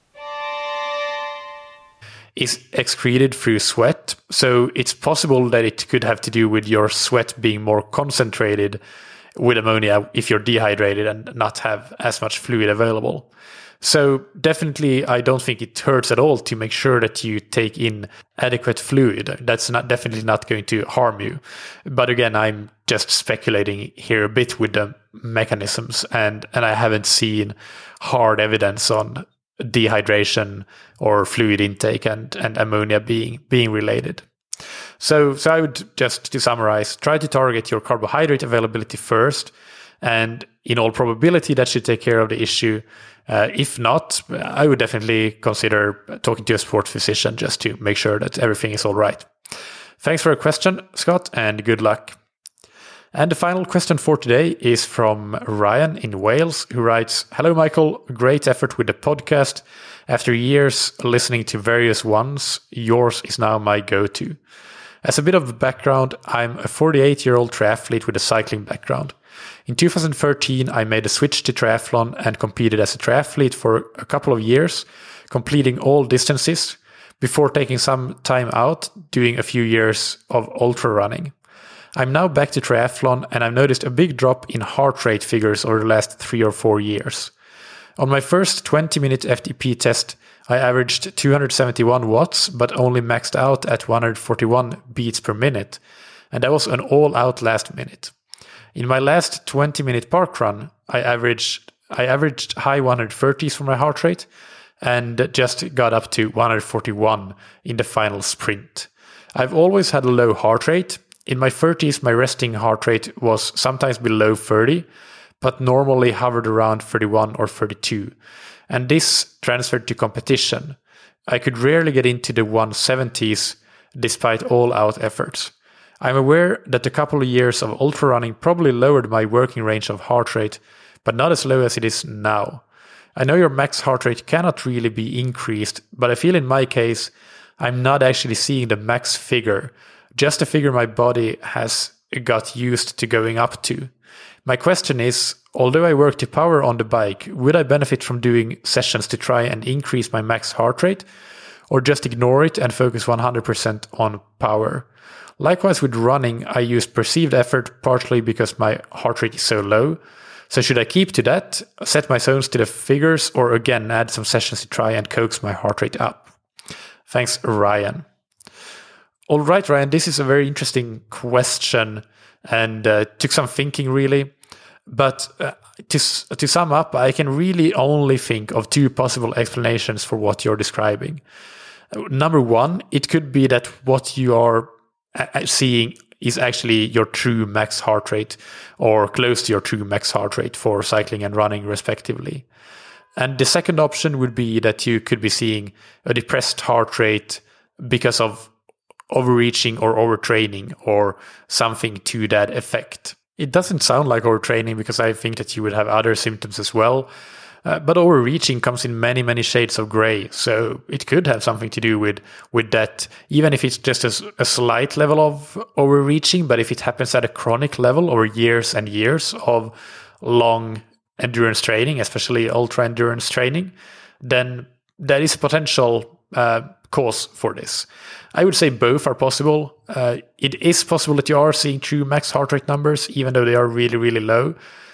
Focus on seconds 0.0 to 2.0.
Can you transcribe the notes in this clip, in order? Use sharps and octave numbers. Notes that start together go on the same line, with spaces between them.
D5 A5 C6 A#6